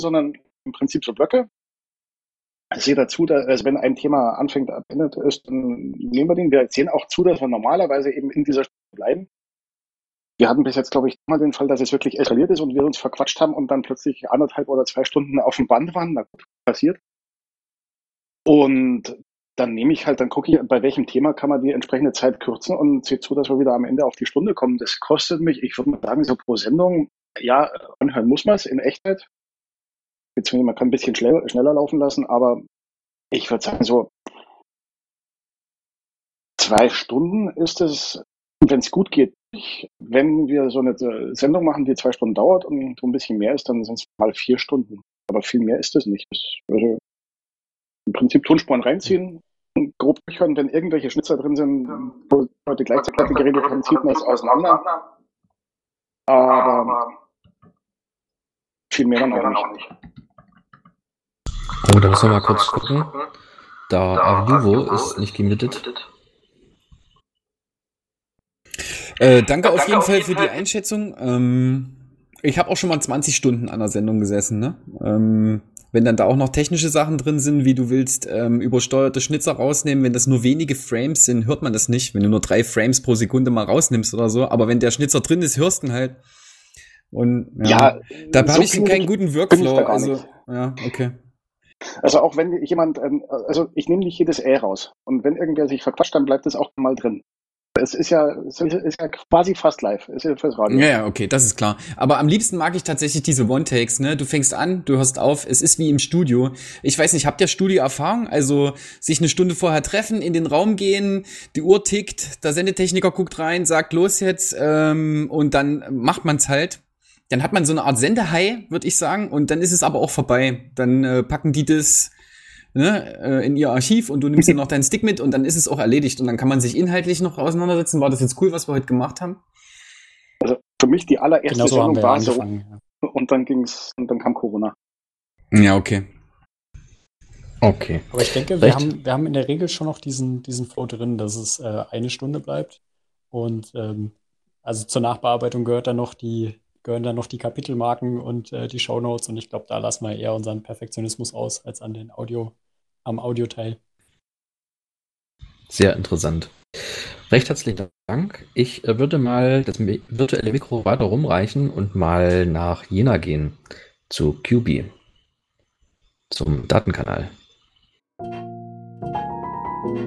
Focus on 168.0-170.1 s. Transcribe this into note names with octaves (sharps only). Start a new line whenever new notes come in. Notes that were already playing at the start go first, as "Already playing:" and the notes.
A#2 F3 A#3 F5
C#2 C#3 F3 A#3 F5
G#5
A#5
B5
A#5
B5
A#2 G#3 B3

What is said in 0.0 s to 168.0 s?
sondern im Prinzip so Blöcke. Ich sehe dazu, dass, also wenn ein Thema anfängt, beendet ist, dann nehmen wir den. Wir sehen auch zu, dass wir normalerweise eben in dieser Stunde bleiben. Wir hatten bis jetzt, glaube ich, mal den Fall, dass es wirklich eskaliert ist und wir uns verquatscht haben und dann plötzlich anderthalb oder zwei Stunden auf dem Band waren. Na gut, passiert. Und dann nehme ich halt, dann gucke ich, bei welchem Thema kann man die entsprechende Zeit kürzen und sehe zu, dass wir wieder am Ende auf die Stunde kommen. Das kostet mich, ich würde mal sagen, so pro Sendung, ja, anhören muss man es in Echtheit. Beziehungsweise man kann ein bisschen schneller, schneller laufen lassen, aber ich würde sagen, so zwei Stunden ist es, wenn es gut geht. Wenn wir so eine Sendung machen, die zwei Stunden dauert und so ein bisschen mehr ist, dann sind es mal vier Stunden. Aber viel mehr ist es nicht. Das, also im Prinzip Tonspuren reinziehen, grob durchhören, wenn irgendwelche Schnitzer drin sind, wo Leute gleichzeitig geredet haben, zieht man es auseinander. Aber viel mehr dann auch nicht. Oh, da müssen wir mal kurz gucken. Da Avivo ist nicht gemutet. Äh, danke auf jeden Fall für die Einschätzung. Ähm, ich habe auch schon mal 20 Stunden an der Sendung gesessen, ne? Ähm, wenn dann da auch noch technische Sachen drin sind, wie du willst, ähm, übersteuerte Schnitzer rausnehmen, wenn das nur wenige Frames sind, hört man das nicht. Wenn du nur drei Frames pro Sekunde mal rausnimmst oder so, aber wenn der Schnitzer drin ist, hörst du ihn halt. Und ja, Ja, da so habe ich keinen guten Workflow. Also, nicht. ja, okay. Also auch wenn jemand, ähm, also ich nehme nicht jedes Ä raus. Und wenn irgendwer sich verquatscht, dann bleibt es auch mal drin. Es ist ja, es ist ja quasi fast live. Es ist ja fürs Radio. Ja, okay, das ist klar. Aber am liebsten mag ich tatsächlich diese One-Takes, ne? Du fängst an, du hörst auf, es ist wie im Studio. Ich weiß nicht, habt ihr Studioerfahrung? Also sich eine Stunde vorher treffen, in den Raum gehen, die Uhr tickt, der Sendetechniker guckt rein, sagt los jetzt ähm, und dann macht man's halt. Dann hat man so eine Art Sendehai, würde ich sagen, und dann ist es aber auch vorbei. Dann äh, packen die das ne, äh, in ihr Archiv und du nimmst dir noch deinen Stick mit und dann ist es auch erledigt und dann kann man sich inhaltlich noch auseinandersetzen. War das jetzt cool, was wir heute gemacht haben? Also für mich die allererste Genau so Sendung war so. Und dann ging's, und dann kam Corona. Ja, okay. Okay. Aber ich denke, wir haben, wir haben in der Regel schon noch diesen, diesen Flow drin, dass es äh, eine Stunde bleibt. Und ähm, also zur Nachbearbeitung gehört dann noch die, gehören dann noch die Kapitelmarken und äh, die Shownotes. Und ich glaube, da lassen wir eher unseren Perfektionismus aus als an den Audio, am Audioteil. Sehr interessant. Recht herzlichen Dank. Ich äh, würde mal das virtuelle Mikro weiter rumreichen und mal nach Jena gehen. Zu QB. Zum Datenkanal.